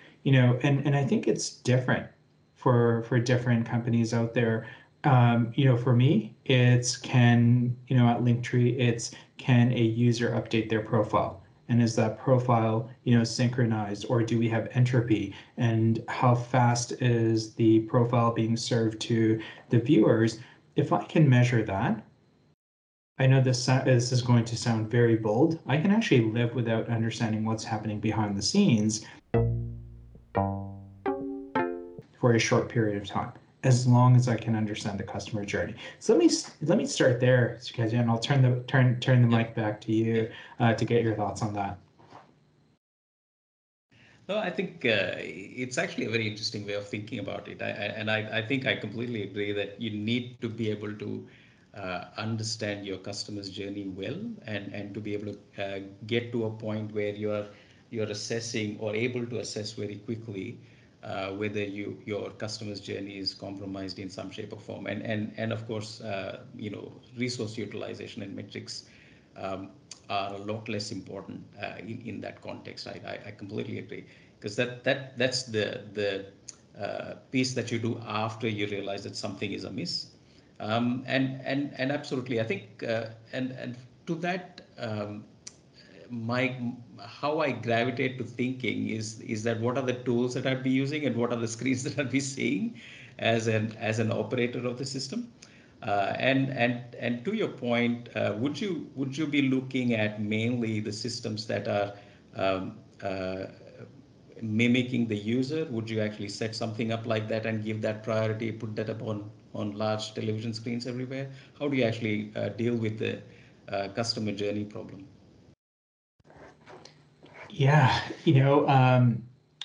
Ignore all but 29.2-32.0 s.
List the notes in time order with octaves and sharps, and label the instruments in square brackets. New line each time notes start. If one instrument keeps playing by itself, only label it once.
[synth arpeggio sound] A#1 A#2 [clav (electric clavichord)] E5
[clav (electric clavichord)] G2 A#4
[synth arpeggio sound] C#4 G4
[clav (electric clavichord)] C4 F4 [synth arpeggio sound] A4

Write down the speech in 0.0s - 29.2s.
You know and and i think it's different for for different companies out there. Um, you know, for me, it's can, you know, at Linktree, it's can a user update their profile? And is that profile, you know, synchronized or do we have entropy? And how fast is the profile being served to the viewers? If I can measure that, I know this, this is going to sound very bold. I can actually live without understanding what's happening behind the scenes